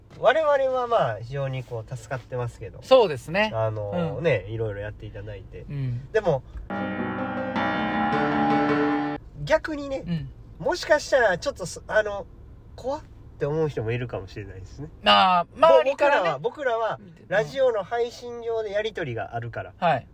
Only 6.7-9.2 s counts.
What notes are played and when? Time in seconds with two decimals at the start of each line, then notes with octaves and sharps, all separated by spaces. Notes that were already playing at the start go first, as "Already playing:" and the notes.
Already playing: B1 G2
6.81 C4
6.99 B2
7.18 C4
7.37 C4
7.56 B1
7.75 D2
7.93 D2
8.12 D3
8.32 D2
8.50 D3
8.69 D3
8.88 D4